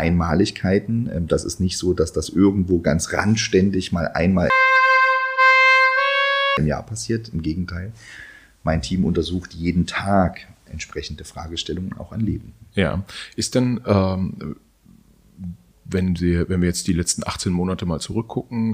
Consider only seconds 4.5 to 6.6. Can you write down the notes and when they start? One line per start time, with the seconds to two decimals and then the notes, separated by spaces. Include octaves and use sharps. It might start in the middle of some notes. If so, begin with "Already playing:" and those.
Already playing: C5
5.37 C5
5.98 C#5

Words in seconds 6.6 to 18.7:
im Jahr passiert, im Gegenteil. Mein Team untersucht jeden Tag entsprechende Fragestellungen auch an Leben. Ja, ist denn, ähm, wenn, Sie, wenn wir jetzt die letzten 18 Monate mal zurückgucken,